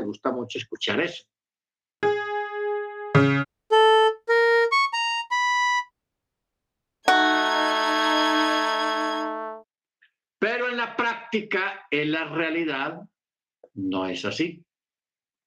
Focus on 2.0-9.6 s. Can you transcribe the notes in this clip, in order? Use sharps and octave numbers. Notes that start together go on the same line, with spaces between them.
G#4
C#3
A4
A#4
C#6
A#5
B5
A3 D#4 F#4 G#6